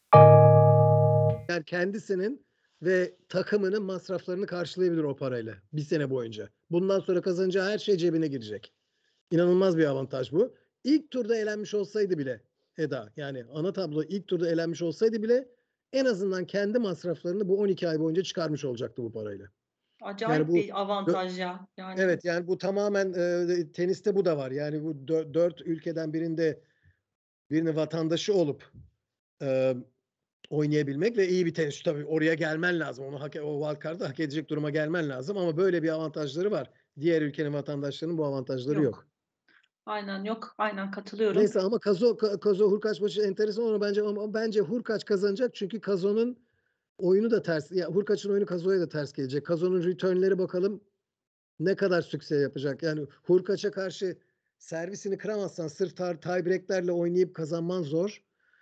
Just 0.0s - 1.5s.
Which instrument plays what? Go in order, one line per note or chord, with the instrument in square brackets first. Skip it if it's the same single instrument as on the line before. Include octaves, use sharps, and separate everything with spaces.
[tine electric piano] A2 D3 A#4 D#5 G#5 D6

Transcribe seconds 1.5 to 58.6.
yani kendisinin ve takımının masraflarını karşılayabilir o parayla bir sene boyunca. Bundan sonra kazanacağı her şey cebine girecek. İnanılmaz bir avantaj bu. İlk turda elenmiş olsaydı bile Eda yani ana tablo ilk turda elenmiş olsaydı bile en azından kendi masraflarını bu 12 ay boyunca çıkarmış olacaktı bu parayla. Acayip Yani bu- bir avantaj ya. Yani Evet yani bu tamamen e, teniste bu da var. Yani bu dö- dört ülkeden birinde birini vatandaşı olup e, oynayabilmek ve iyi bir tenisçi tabii oraya gelmen lazım. Onu hak, o wildcard'ı hak edecek duruma gelmen lazım ama böyle bir avantajları var. Diğer ülkenin vatandaşlarının bu avantajları yok. Yok. aynen yok. Aynen katılıyorum. Neyse ama Kazo Ka- Kazo Hurkaç maçı enteresan onu bence ama bence Hurkaç kazanacak çünkü Kazo'nun oyunu da ters. Ya Hurkaç'ın oyunu Kazo'ya da ters gelecek. Kazo'nun return'leri bakalım ne kadar sükse yapacak? Yani Hurkaç'a karşı servisini kıramazsan sırf tar tiebreak'lerle oynayıp kazanman zor.